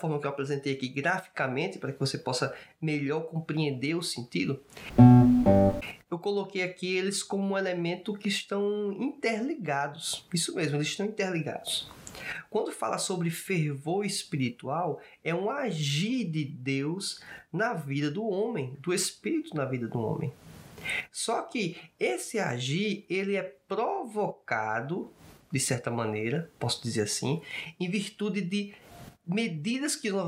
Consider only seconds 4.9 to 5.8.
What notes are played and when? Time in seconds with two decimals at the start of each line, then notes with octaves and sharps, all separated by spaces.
4.98 B2
5.46 G2